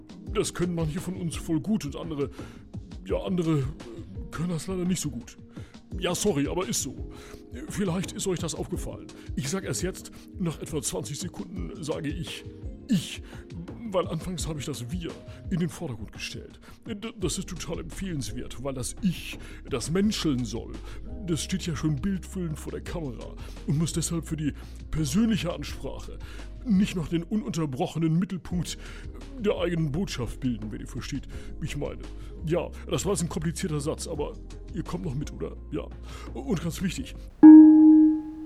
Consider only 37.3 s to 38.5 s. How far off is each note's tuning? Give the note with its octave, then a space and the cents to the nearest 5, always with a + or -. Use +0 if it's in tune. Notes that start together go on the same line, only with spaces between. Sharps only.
D#4 -5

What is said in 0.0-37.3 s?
Das können manche von uns voll gut und andere. Ja, andere können das leider nicht so gut. Ja, sorry, aber ist so. Vielleicht ist euch das aufgefallen. Ich sage erst jetzt, nach etwa 20 Sekunden sage ich ich, weil anfangs habe ich das Wir in den Vordergrund gestellt. Das ist total empfehlenswert, weil das Ich, das Menscheln soll, das steht ja schon bildfüllend vor der Kamera und muss deshalb für die persönliche Ansprache nicht noch den ununterbrochenen Mittelpunkt der eigenen Botschaft bilden, wenn ihr versteht, wie ich meine. Ja, das war jetzt ein komplizierter Satz, aber ihr kommt noch mit, oder? Ja. Und ganz wichtig,